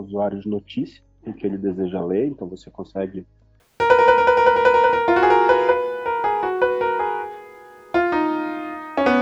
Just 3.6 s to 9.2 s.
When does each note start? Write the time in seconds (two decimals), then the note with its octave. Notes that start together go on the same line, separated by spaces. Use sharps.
3.80 A#4
3.90 B4
3.99 A#4
4.08 B4
4.18 A#4
4.27 B4
4.37 A#4
4.46 B4
4.56 A#4
4.65 B4
4.74 A#4
4.84 B4
4.93 A#4
5.08 F4
5.16 F#4
5.23 G#4
5.30 A#4
5.49 B4
5.69 B4
6.06 A#4
6.24 G#4
6.43 F#4
6.62 B4
6.81 A#4
6.99 G#4
7.94 F4
8.12 D#4
8.97 C#4
9.06 B3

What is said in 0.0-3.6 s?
ao usuário notícias o que ele deseja ler, então você consegue